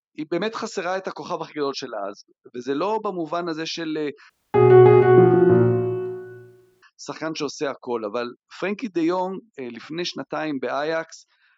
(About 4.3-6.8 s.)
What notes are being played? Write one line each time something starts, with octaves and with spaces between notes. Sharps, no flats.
B2 G#4
B2 F#4
B2 G#4
B2 F#4
F3
F3
A#2